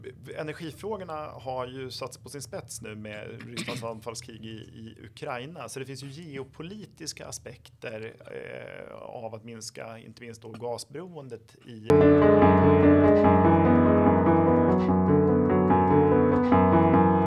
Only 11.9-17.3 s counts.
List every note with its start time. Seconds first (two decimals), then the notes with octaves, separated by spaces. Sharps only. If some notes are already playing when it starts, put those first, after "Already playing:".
Already playing: F#2 D3
12.01 D4
12.22 G#3
12.42 F#2
12.62 D3
12.83 D4
13.04 G#3
13.24 F#2
13.45 E3
13.65 B3
13.86 G#3
14.06 F#2
14.26 E3
14.47 B3
14.68 F#3
14.88 F#2
15.08 D3
15.28 B3
15.50 F#3
15.70 F#2
15.90 D3
16.11 B3
16.32 B3
16.52 F#2
16.72 E3
16.93 F#2